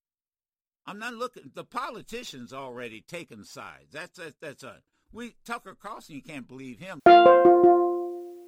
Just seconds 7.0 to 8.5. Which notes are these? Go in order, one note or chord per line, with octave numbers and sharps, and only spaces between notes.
F4 F5
C5
F4
F4